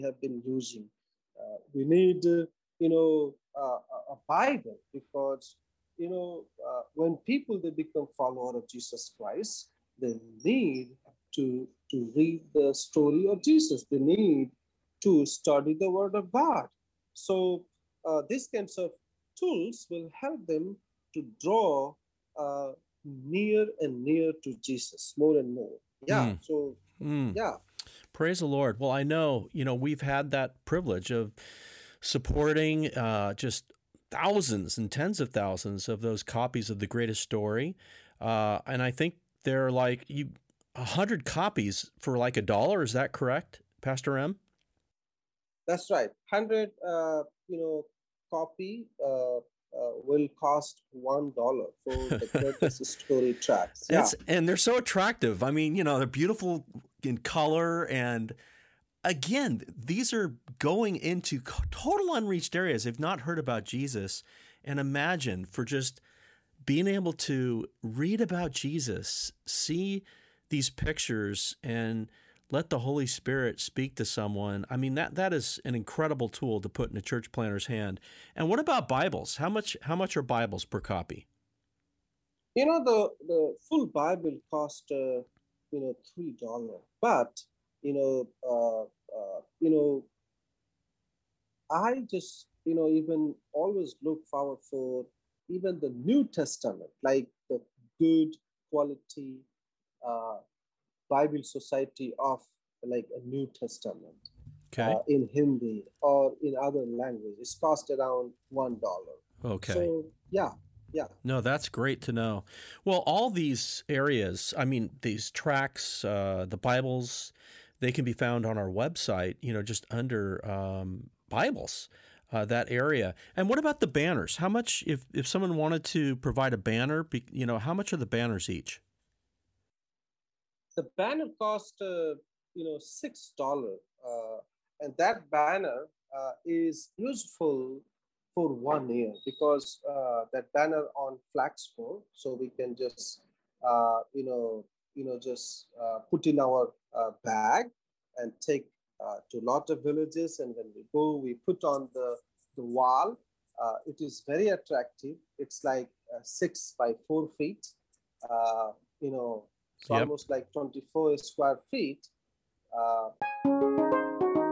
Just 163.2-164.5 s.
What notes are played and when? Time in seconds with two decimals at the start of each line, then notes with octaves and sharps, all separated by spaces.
163.22 G#5
163.45 C#4
163.61 G#4
163.78 D#4
163.92 C5
164.21 F#4
164.35 D#4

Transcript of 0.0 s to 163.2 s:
have been using, uh, we need you know uh, a Bible because you know uh, when people they become follower of Jesus Christ, they need to, to read the story of Jesus. They need to study the Word of God. So uh, these kinds of tools will help them to draw uh, near and near to Jesus more and more. Yeah. Mm. So mm. yeah. Praise the Lord. Well, I know you know we've had that privilege of supporting uh, just thousands and tens of thousands of those copies of the greatest story, uh, and I think they're like you hundred copies for like a dollar. Is that correct, Pastor M? That's right. Hundred, uh, you know, copy uh, uh, will cost one dollar for the greatest story tracks. Yeah. It's, and they're so attractive. I mean, you know, they're beautiful in color and. Again, these are going into total unreached areas. They've not heard about Jesus. And imagine for just being able to read about Jesus, see these pictures and let the Holy Spirit speak to someone. I mean that that is an incredible tool to put in a church planner's hand. And what about Bibles? How much how much are Bibles per copy? You know the the full Bible cost uh, you know three dollar, but you know uh, uh, you know I just you know even always look forward for even the New Testament, like the good quality uh, Bible Society of like a New Testament okay. uh, in Hindi or in other languages. It's cost around one dollar. Okay. So yeah, yeah. No, that's great to know. Well, all these areas, I mean, these tracks, uh, the Bibles, they can be found on our website. You know, just under um, Bibles. Uh, that area. And what about the banners? How much, if, if someone wanted to provide a banner, you know, how much are the banners each? The banner cost uh, you know six dollar uh, and that banner uh, is useful for one year because uh, that banner on Flexboard, so we can just uh, you know you know just uh, put in our bag and take to a lot of villages and when we go we put on the the wall. It is very attractive. It's like six by four feet. You know it's yep. almost like 24 square feet. uh,